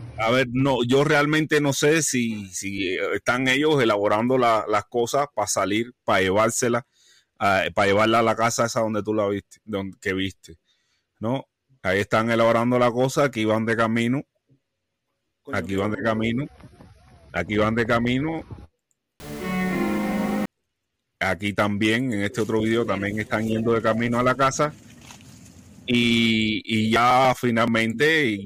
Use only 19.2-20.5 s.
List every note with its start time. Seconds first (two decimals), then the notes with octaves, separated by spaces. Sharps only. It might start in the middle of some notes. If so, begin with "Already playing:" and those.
Already playing: D2 D3
19.40 F#3 F#4
19.69 D#2 D#3 G#3 C4 D#4 F4
19.99 F#3 F#4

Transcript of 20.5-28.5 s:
aquí también, en este otro video, también están yendo de camino a la casa. Y, ya finalmente